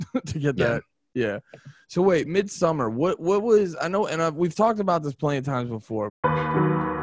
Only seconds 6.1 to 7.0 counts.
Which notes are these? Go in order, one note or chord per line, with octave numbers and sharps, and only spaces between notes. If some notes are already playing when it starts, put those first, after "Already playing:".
D#2 B4
D#3 F#3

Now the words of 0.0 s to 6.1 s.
to get Yeah. that. Yeah. So wait, Midsommar. What what was I know, and i we've talked about this plenty of times before,